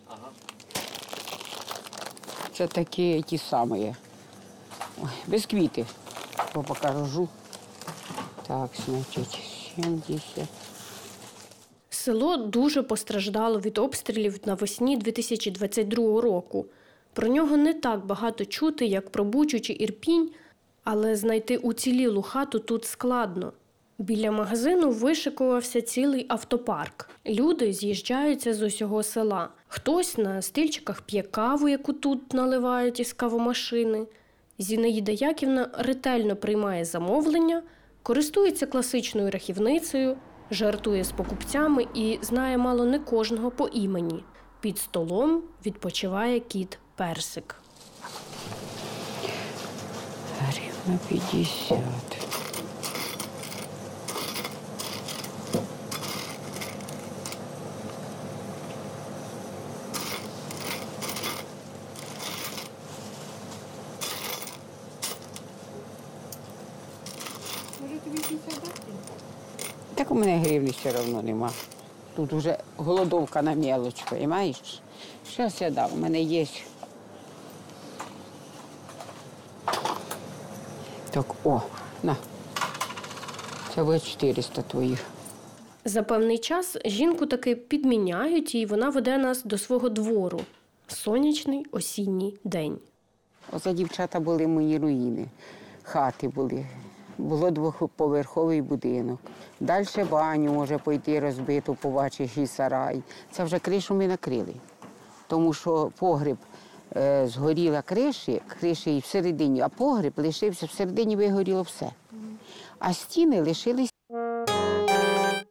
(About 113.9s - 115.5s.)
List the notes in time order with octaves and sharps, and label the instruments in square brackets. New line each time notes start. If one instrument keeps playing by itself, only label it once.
[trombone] A#3
[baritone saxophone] F#2 [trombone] G#3 [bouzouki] G#4
[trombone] F3 [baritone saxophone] G3 [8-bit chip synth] G5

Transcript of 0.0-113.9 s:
Ага. Це такі ті самі. Ой, без квіти. Покажу. Так, значить, 70. Село дуже постраждало від обстрілів навесні 2022 року. Про нього не так багато чути, як про Бучу чи Ірпінь, але знайти уцілілу хату тут складно. Біля магазину вишикувався цілий автопарк. Люди з'їжджаються з усього села. Хтось на стильчиках п'є каву, яку тут наливають із кавомашини. Зінаїда Яківна ретельно приймає замовлення, користується класичною рахівницею, жартує з покупцями і знає мало не кожного по імені. Під столом відпочиває кіт персик. Гривна 50. Так у мене гривні все одно нема. Тут вже голодовка на мелоч, розумієш? Зараз я дам, у мене є. Так, о, на. Це буде 400 твоїх. За певний час жінку таки підміняють, і вона веде нас до свого двору. Сонячний осінній день. Оце дівчата були мої руїни, хати були. було двоповерховий будинок. Далі баню може пойти розбиту, побачиш і сарай. Це вже кришу ми накрили. Тому що погріб згоріла криші, криші і всередині, а погріб лишився, всередині вигоріло все. А стіни лишились